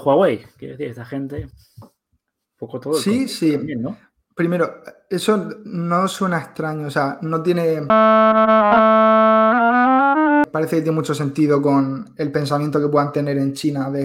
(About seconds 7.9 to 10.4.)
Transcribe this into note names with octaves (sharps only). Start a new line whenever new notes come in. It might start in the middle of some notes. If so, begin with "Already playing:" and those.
Already playing: A3
A3
A3
G#3
A#3
A3
B3
A#3
B3
C4
C#4
D#4
D4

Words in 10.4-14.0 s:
parece que tiene mucho sentido con el pensamiento que puedan tener en China de